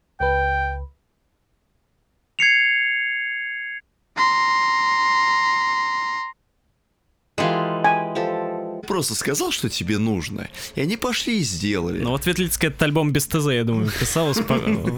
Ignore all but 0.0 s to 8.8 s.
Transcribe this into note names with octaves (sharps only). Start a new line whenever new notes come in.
C#2 B4 G5
G#6 C7 C#7 F7
A#5 C6
E3 G#3 F4 G4 A4
G4 G#5
F3 G4 A4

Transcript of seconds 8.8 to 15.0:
просто сказал, что тебе нужно, и они пошли и сделали. Ну вот Ветлицкая этот альбом без ТЗ, я думаю, по-